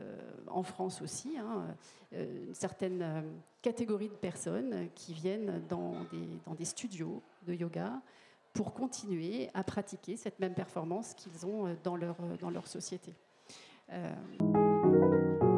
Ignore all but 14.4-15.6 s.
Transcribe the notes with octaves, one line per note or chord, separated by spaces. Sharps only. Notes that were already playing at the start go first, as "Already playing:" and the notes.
Already playing: G#2 E3
G#4
F#2 D#3 F#3 F#4
A#4
B4
A#4
A#2 F#3 G#4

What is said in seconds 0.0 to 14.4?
en France aussi, hein, une certaine catégorie de personnes qui viennent dans des, dans des studios de yoga pour continuer à pratiquer cette même performance qu'ils ont dans leur, dans leur société.